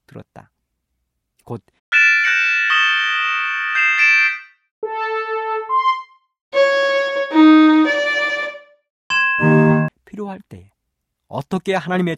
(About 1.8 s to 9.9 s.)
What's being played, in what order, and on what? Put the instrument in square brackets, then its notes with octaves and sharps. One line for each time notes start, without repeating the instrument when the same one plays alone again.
[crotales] F6 F#6 A6 B6 D7 E7
F#6 G6 A#6 C#7 F#7
C#6 D#6 A#6 E7 F#7 G7
G6 C7 E7 F7
A6 B6 D7 E7
[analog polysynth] A4
C6
[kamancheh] C#5
D#4
D5
[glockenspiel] C6 G#6 E7
[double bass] D#3 [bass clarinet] A#3 [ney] G4